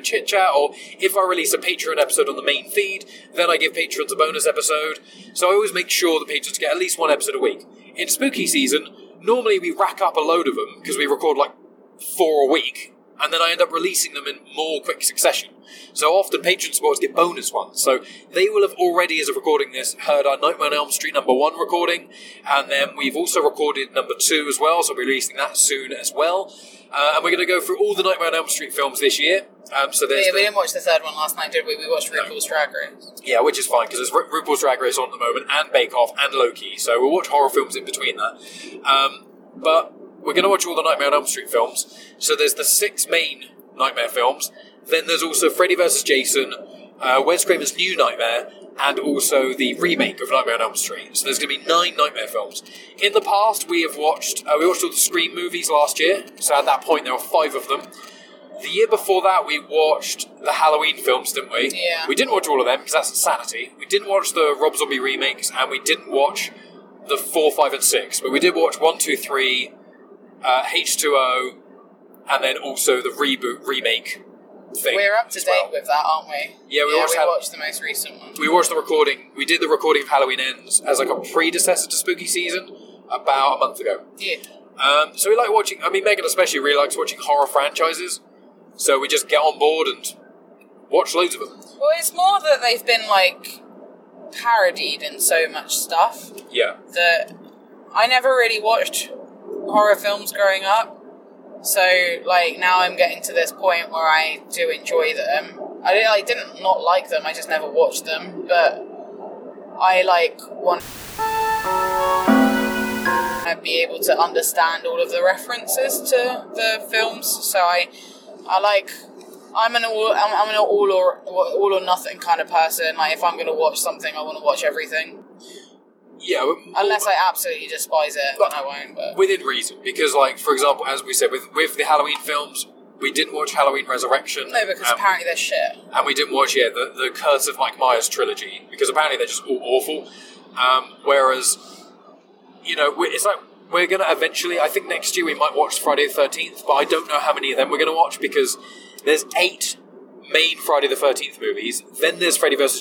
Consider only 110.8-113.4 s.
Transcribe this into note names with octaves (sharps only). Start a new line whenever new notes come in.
A4 A5
F#3 E6
C#5
A3 C4 B4
F4 C5 A#5 G#6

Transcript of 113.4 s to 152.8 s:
to be able to understand all of the references to the films. So I I like I'm an all I'm, I'm an all or all or nothing kind of person. Like if I'm going to watch something, I want to watch everything. Yeah. but- Unless I absolutely despise it, but I won't. But within reason, because like for example, as we said with with the Halloween films, we didn't watch Halloween Resurrection. no, because um, apparently they're shit. and we didn't watch yeah the, the Curse of Mike Myers trilogy because apparently they're just all awful. Um, whereas, you know, we it's like we're gonna eventually. I think next year we might watch Friday the Thirteenth, but I don't know how many of them we're gonna watch because there's eight main Friday the Thirteenth movies. Then there's Freddy vs